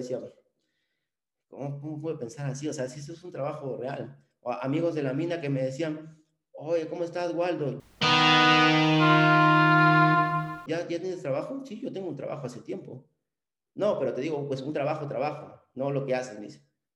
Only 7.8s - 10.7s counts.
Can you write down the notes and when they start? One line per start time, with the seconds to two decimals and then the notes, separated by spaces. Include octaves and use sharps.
8.02 D#3 B3
9.01 F4